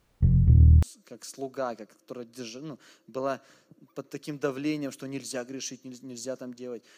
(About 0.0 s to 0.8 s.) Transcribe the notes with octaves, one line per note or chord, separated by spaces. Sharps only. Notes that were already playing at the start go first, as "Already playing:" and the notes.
F1
D#1